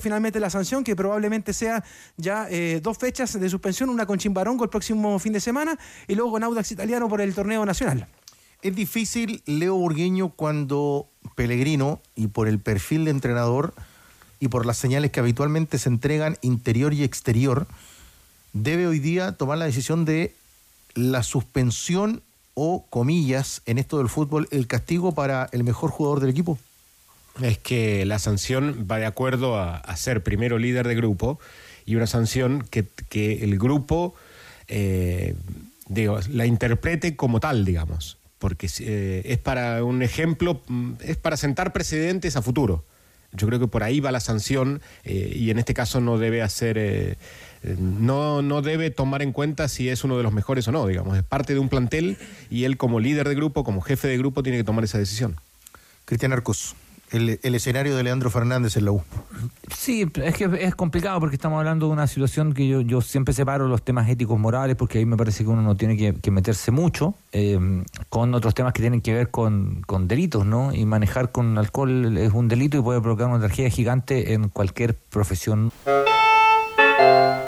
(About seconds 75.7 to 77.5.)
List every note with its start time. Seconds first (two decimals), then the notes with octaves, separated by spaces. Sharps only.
75.87 C#3
76.07 A4
76.78 C#4 A4
76.98 C3 F5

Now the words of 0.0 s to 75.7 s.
finalmente la sanción, que probablemente sea ya eh, dos fechas de suspensión, una con Chimbarongo el próximo fin de semana y luego con Audax Italiano por el torneo nacional. Es difícil, Leo Burgueño, cuando Pellegrino, y por el perfil de entrenador y por las señales que habitualmente se entregan interior y exterior, debe hoy día tomar la decisión de la suspensión o, comillas, en esto del fútbol, el castigo para el mejor jugador del equipo? Es que la sanción va de acuerdo a, ser primero líder de grupo y una sanción que, que el grupo eh, digo, la interprete como tal, digamos, porque eh, es para un ejemplo, mm, es para sentar precedentes a futuro. Yo creo que por ahí va la sanción eh, y en este caso no debe hacer, eh, eh, no, no debe tomar en cuenta si es uno de los mejores o no, digamos, es parte de un plantel y él como líder de grupo, como jefe de grupo, tiene que tomar esa decisión. Cristian Arcos, el, escenario de Leandro Fernández en la U. Sí, es que es complicado porque estamos hablando de una situación que yo, yo siempre separo los temas éticos morales porque ahí me parece que uno no tiene que, meterse mucho eh, con otros temas que tienen que ver con, con delitos, ¿no? Y manejar con alcohol es un delito y puede provocar una tragedia gigante en cualquier profesión,